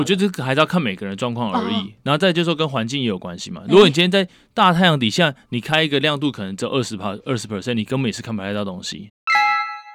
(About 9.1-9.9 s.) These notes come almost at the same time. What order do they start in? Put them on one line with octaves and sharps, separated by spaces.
E6 C7 B6 G#5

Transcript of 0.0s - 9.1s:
我觉得这个还是要看每个人状况而已，哦、然后再就是说跟环境也有关系嘛。如果你今天在大太阳底下，你开一个亮度可能只有二十帕、二十 percent，你根本也是看不太到东西。